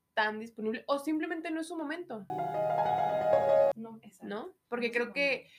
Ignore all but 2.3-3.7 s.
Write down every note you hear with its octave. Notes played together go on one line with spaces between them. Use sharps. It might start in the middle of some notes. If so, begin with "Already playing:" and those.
Already playing: C3 D#3 F#3 F#5 G#5
F5
D#5
F5
G#5
F#5
F5
D#5
D#5
C#5
D#5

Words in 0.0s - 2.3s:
tan disponible o simplemente no es su momento,